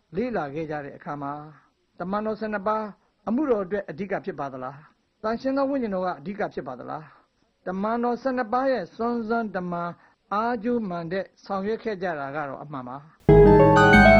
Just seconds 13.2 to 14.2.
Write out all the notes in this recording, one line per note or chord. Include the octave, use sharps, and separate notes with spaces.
G#1 A2 D#3 E4 G#4
G3 D#4 A5
C#5
F#5 G5 D#6 F#6
A#1 G#3 F#5 G6 C#7
E5